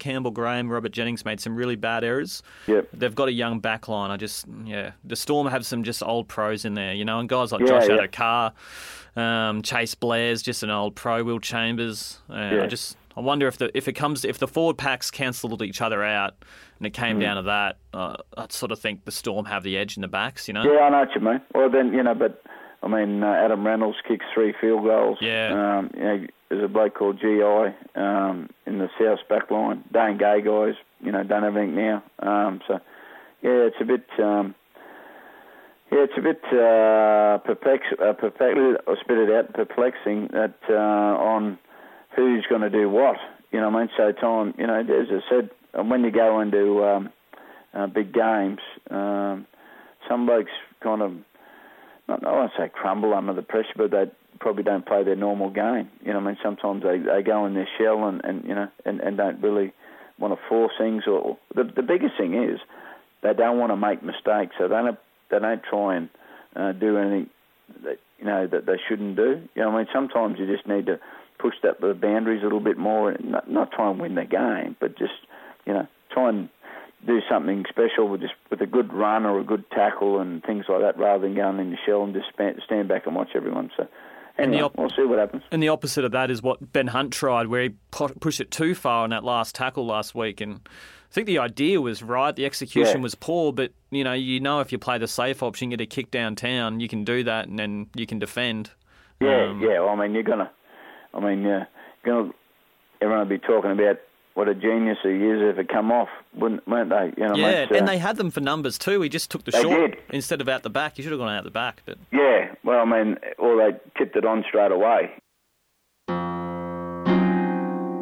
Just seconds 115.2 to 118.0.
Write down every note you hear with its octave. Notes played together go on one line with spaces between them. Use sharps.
F2
F#3 C4 C#4 D#4 F4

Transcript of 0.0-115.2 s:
Campbell Graham, Robert Jennings made some really bad errors. Yep. They've got a young back line. I just, yeah, the Storm have some just old pros in there, you know, and guys like yeah, Josh yeah. Addo-Carr, um, Cheyse Blair's just an old pro, Will Chambers. Uh, yeah. I just, I wonder if the if it comes if the forward packs cancelled each other out and it came mm. down to that, uh, I'd sort of think the Storm have the edge in the backs, you know. Yeah, I know what you mean. Well, then you know, but I mean, uh, Adam Reynolds kicks three field goals. Yeah. Um, you know, there's a bloke called GI um, in the South back line. Dane Gagai, you know, done everything now. Um, so, yeah, it's a bit. Um, yeah, it's a bit uh, perplex, uh, perplex, I'll spit it out, perplexing that uh, on who's going to do what. You know, I mean, so time. You know, as I said, when you go into um, uh, big games, um, some blokes kind of not, I won't say crumble under the pressure, but they probably don't play their normal game. You know, I mean, sometimes they, they go in their shell and, and you know and, and don't really want to force things. Or the the biggest thing is they don't want to make mistakes, so they don't they don't try and uh, do anything that you know that they shouldn't do. You know, I mean, sometimes you just need to push that the boundaries a little bit more, and not, not try and win the game, but just you know try and do something special with just with a good run or a good tackle and things like that, rather than going in the shell and just stand back and watch everyone. So. Anyway, op- we'll see what happens. And the opposite of that is what Ben Hunt tried, where he pushed it too far on that last tackle last week. And I think the idea was right, the execution yeah. was poor, but you know, you know, if you play the safe option, you get a kick downtown, you can do that, and then you can defend. Yeah, um, yeah. Well, I mean, you're gonna, I mean, uh, gonna, everyone will be talking about what a genius he is if it come off, wouldn't, weren't they? You know, yeah, and they had them for numbers too. He just took the short did. instead of out the back. He should have gone out the back. But yeah, well, I mean, or they tipped it on straight away.